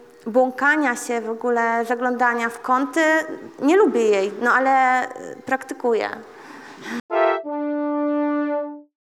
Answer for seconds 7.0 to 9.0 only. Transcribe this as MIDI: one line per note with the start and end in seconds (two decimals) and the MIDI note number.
7.11 7.34 65
7.11 7.34 67
7.11 7.34 69
7.11 7.34 70
7.11 7.34 76
7.47 8.78 62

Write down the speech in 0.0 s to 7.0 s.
błąkania się w ogóle, zaglądania w kąty, nie lubię jej, no ale y, praktykuję.